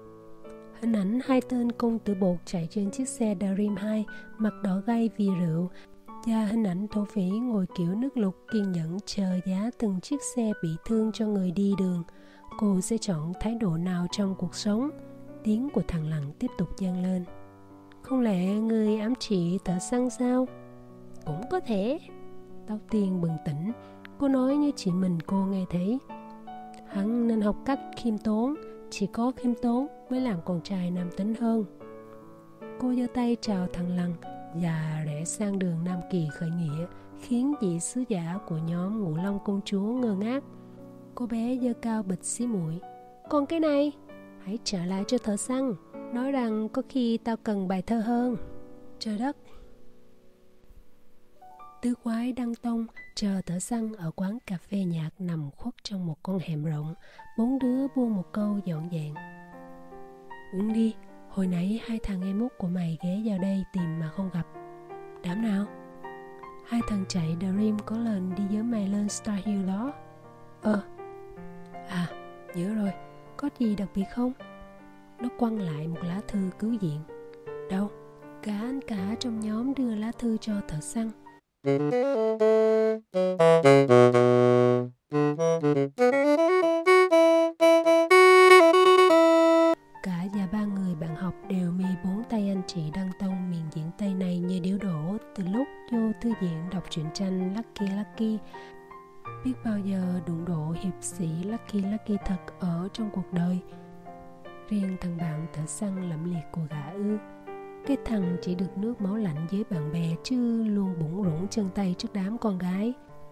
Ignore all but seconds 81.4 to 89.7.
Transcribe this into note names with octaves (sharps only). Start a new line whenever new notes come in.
C#3
D3
B3
C#4
A3
A3
F#3
E3
C#3
B2
B2
D3
E3
D3
C#3
B3
C#4
D4
E4
F#4
E4
F#4
E4
E4
E4
F#4
F#4
E4
F#4
F#4
F#4
E4